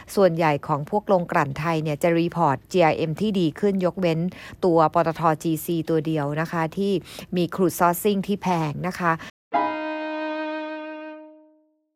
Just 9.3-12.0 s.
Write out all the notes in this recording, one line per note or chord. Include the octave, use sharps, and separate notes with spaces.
D#4 F5 G#5 B5